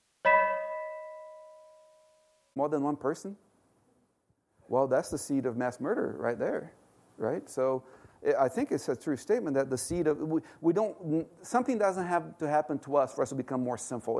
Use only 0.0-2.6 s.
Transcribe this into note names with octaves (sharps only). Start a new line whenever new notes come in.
C#5 D#5 B5 B6 E7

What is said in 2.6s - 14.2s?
more than one person? Well, that's the seed of mass murder right there, right? So I think it's a true statement that the seed of, we, we don't, something doesn't have to happen to us for us to become more sinful.